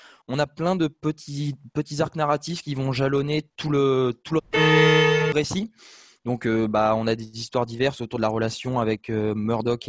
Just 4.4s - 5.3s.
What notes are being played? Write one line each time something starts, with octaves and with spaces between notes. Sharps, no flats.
D#3 A4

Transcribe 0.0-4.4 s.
on a plein de petits petits arcs narratifs qui vont jalonner tout le tout le